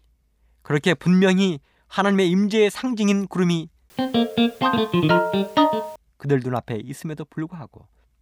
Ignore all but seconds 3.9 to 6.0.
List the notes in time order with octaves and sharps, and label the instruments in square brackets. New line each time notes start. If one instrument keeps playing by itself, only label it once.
[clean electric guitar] C4
[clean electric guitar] A#3 [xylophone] A4 C5 D#5
[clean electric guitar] A#3
[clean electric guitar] C4 [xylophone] F5 A5 C6 D#6 G6
[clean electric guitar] A#3
A3
F3
D#3
[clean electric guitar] F3 [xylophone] A4 D#5 A#5 F6
[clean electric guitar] G3
[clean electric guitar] D4 [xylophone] D#5 A#5 D#6
[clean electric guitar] A3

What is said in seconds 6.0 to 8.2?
그들 눈앞에 있음에도 불구하고